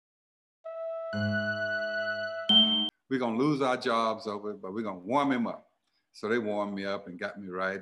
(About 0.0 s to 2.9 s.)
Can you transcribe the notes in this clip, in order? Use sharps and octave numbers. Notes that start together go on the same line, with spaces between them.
E5
G#2 F#6
A3 D#4 F#5 G7